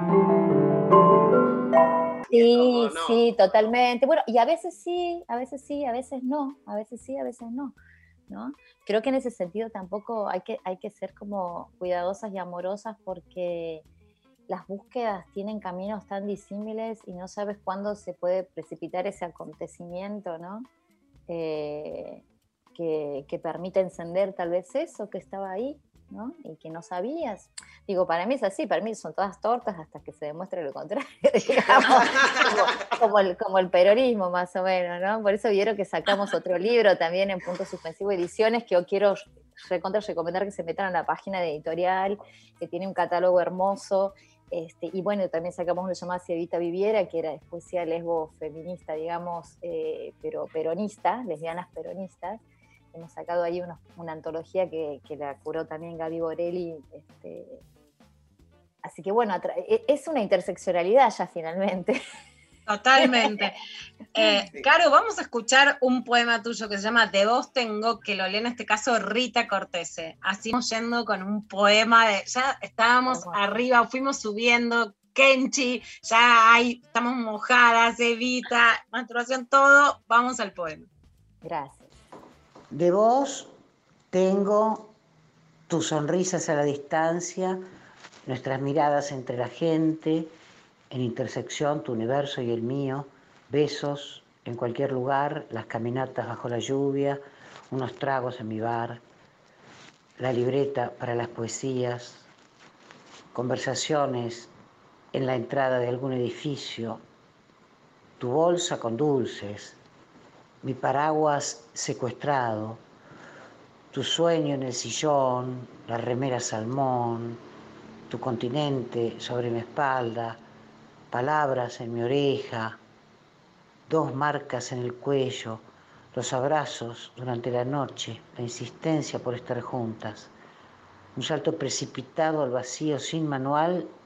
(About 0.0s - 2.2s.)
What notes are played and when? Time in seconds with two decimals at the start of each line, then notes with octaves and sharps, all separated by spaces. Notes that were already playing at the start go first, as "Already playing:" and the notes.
Already playing: E3 F3
0.08 G3 G4 D5 A5 C6
0.29 E3
0.50 D3 D4
0.70 E3
0.90 F3 G4 D5 A5 C6
1.11 A3
1.32 B3 B4
1.73 E5 G5 B5